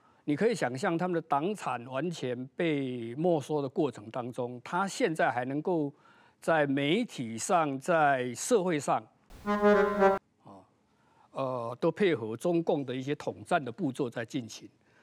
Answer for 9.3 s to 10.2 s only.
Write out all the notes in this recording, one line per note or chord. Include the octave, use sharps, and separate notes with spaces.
G#3
G#3
G3
G3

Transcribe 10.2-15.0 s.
啊，呃，都配合中共的一些统战的步骤在进行，